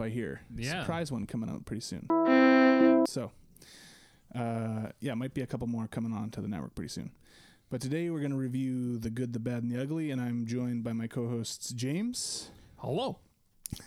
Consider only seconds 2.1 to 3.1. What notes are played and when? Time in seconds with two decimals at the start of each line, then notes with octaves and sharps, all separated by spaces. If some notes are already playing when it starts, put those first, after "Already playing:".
Already playing: E4
2.27 C4
2.81 E4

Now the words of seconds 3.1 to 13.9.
So, uh, yeah, might be a couple more coming on to the network pretty soon. But today we're going to review the good, the bad, and the ugly, and I'm joined by my co-hosts James, Hello.